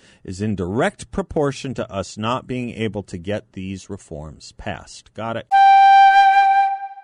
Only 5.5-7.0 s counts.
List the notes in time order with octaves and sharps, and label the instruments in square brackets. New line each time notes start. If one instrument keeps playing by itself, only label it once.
[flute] G5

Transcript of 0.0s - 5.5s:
is in direct proportion to us not being able to get these reforms passed. Got it?